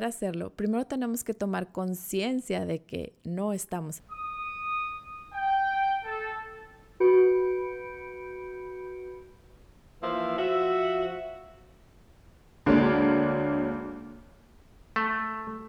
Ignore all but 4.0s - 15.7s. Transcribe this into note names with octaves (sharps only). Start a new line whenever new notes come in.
D#6
G5
A4
F#4 B4 B5 G6 C#7 D7
E3 F3 A#3 E5
F3 F#4 E5
D2 G#3 A#3 D4 C#5 D5
A3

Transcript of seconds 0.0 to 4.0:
hacerlo, primero tenemos que tomar conciencia de que no estamos